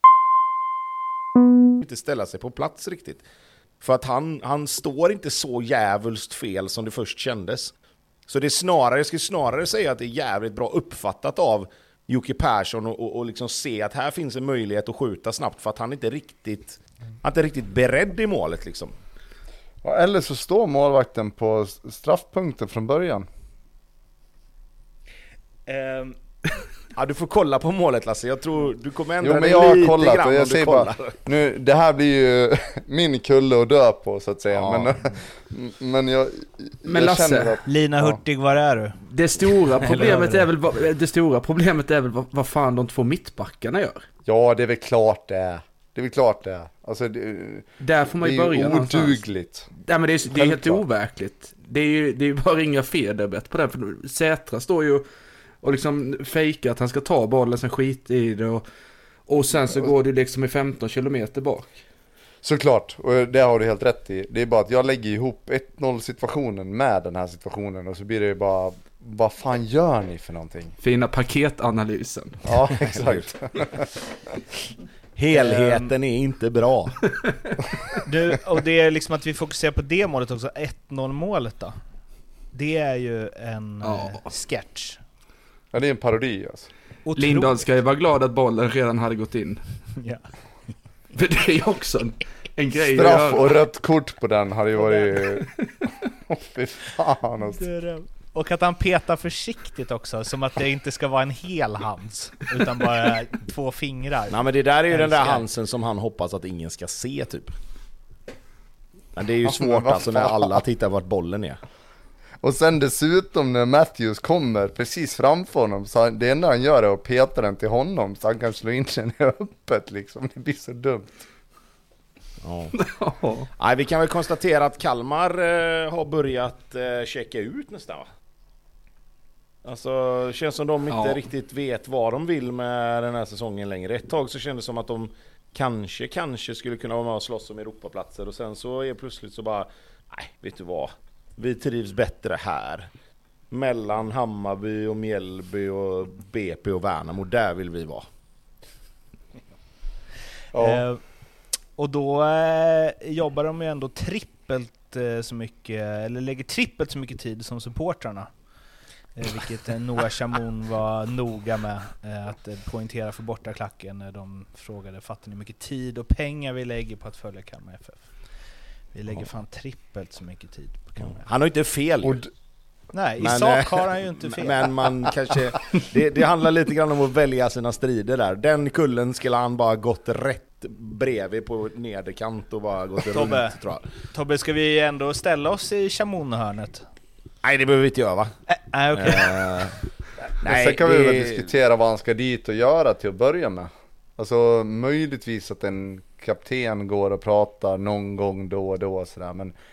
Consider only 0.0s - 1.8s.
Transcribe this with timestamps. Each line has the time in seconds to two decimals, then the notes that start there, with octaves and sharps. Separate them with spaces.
0.04 C6
1.35 B3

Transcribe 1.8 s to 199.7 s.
inte ställa sig på plats riktigt. För att han, han står inte så jävulst fel som det först kändes. Så det är snarare, jag skulle snarare säga att det är jävligt bra uppfattat av Jocke Persson och, och, och liksom se att här finns en möjlighet att skjuta snabbt för att han inte riktigt, han är inte riktigt beredd i målet liksom. Ja, eller så står målvakten på straffpunkten från början. Ehm, Ja, du får kolla på målet Lasse, jag tror du kommer ändra Jo men dig jag har lite kollat grann och om jag du säger bara, nu, det här blir ju min kulle att dö på så att säga. Ja. Men, men jag, Men jag Lasse, känner att, Lina Ja. Hurtig, var är du? Det stora problemet är väl, det stora problemet är väl vad, vad fan de två mittbackarna gör. ja det är väl klart det är. Det är väl klart det är. Alltså det, Där får man det ju är börja någonstans. odugligt. Nej men det är, det är helt overkligt. Det är ju det är bara att ringa Federbet på det. För Sätra står ju och liksom fejkar att han ska ta bollen, sen skit i det och, och sen så går det liksom i 15 kilometer bak. Såklart, och det har du helt rätt i. Det är bara att jag lägger ihop 1-0 situationen med den här situationen och så blir det ju bara, vad fan gör ni för någonting? Fina paketanalysen. Ja, exakt. Helheten är inte bra. Du, och det är liksom att vi fokuserar på det målet också, 1-0 målet då. Det är ju en Ja. eh, sketch. Ja, det är en parodi alltså. Otroligt. Lindahl ska ju vara glad att bollen redan hade gått in. Ja. För det är ju också en, en grej att Straff och rött kort på den hade ju varit... Åh fy fan alltså. Och att han petar försiktigt också, som att det inte ska vara en hel hands, utan bara två fingrar. Nej men det där är ju den där Älskar. Hansen som han hoppas att ingen ska se typ. Men det är ju svårt alltså när alla tittar vart bollen är. Och sen dessutom när Matthews kommer precis framför honom så han, det enda han gör är att peta den till honom så han kan slå in den i öppet liksom. Det blir så dumt. Ja. Ja. Nej, vi kan väl konstatera att Kalmar eh, har börjat eh, checka ut nästan va? Alltså det känns som de inte Ja. riktigt vet vad de vill med den här säsongen längre. Ett tag så kändes det som att de kanske, kanske skulle kunna vara med och slåss om Europaplatser och sen så är plötsligt så bara Nej, vet du vad? Vi trivs bättre här. Mellan Hammarby och Mjällby och BP och Värnamo, där vill vi vara. Ja. Eh, och då eh, jobbar de ju ändå trippelt eh, så mycket, eller lägger trippelt så mycket tid som supportrarna. Eh, vilket eh, Noah Chamoun var noga med eh, att eh, poängtera för bortaklacken när de frågade fattar ni hur mycket tid och pengar vi lägger på att följa Kalmar FF? Vi lägger fan trippelt så mycket tid på Kalmar FF. Han har ju inte fel ju. Nej, i Men, sak eh, har han ju inte fel. Men man kanske... Det, det handlar lite grann om att välja sina strider där. Den kullen skulle han bara gått rätt bredvid på nederkant och bara gått Tobbe. runt tror jag. Tobbe, ska vi ändå ställa oss i Chamoun-hörnet? Nej det behöver vi inte göra va? Äh, Nej, okej. Eh, sen kan vi det- väl diskutera vad han ska dit och göra till att börja med. Alltså möjligtvis att en kapten går och pratar någon gång då och då och sådär. Men